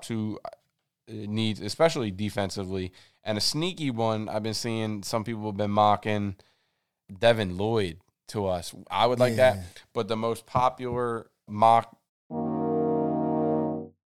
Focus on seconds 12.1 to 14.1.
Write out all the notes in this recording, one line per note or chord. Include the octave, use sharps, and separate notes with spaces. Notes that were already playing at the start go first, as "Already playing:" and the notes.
F#2 D#3 A#3